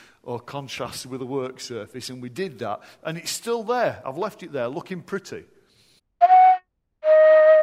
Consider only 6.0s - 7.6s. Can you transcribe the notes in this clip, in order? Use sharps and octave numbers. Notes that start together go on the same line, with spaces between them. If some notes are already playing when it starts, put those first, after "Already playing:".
F5
F#5
D#5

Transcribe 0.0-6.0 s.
or contrasts with the work surface. And we did that. And it's still there. I've left it there looking pretty.